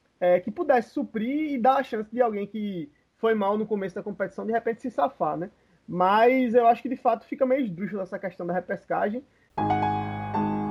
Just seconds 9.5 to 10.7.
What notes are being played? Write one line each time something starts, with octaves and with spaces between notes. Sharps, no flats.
G#1 G#2 G#3 G#5
F#5
G#5
G#1 G#2 G#3 A5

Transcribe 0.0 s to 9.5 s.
é, que pudesse suprir e dar a chance de alguém que foi mal no começo da competição de repente se safar, né? Mas eu acho que de fato fica meio esdrúxulo essa questão da repescagem.